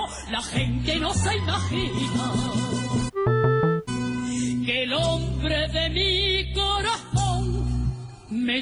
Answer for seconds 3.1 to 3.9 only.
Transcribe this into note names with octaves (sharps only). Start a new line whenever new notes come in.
G4
B2 A4
C3
E3